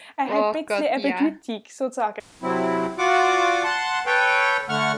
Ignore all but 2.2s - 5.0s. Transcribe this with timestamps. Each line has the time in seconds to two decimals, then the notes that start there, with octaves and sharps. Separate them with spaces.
2.42 C3 F#3 C4 E4
2.98 F4 F#4 D5 F#5 D6
3.64 F#5 A5 C6
4.06 A4 B4 C#5 G5
4.69 D3 A3 F#5 C#6 F6